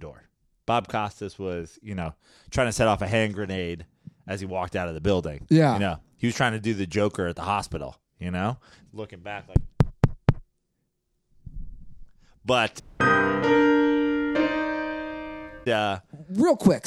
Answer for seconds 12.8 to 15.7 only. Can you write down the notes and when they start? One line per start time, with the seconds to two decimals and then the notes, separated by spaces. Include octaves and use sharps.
13.00 G2 C3 A#4 B4 D#6 G6
13.42 D4 A#4
14.35 D#4 C5 D5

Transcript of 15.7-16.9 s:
uh, Real quick,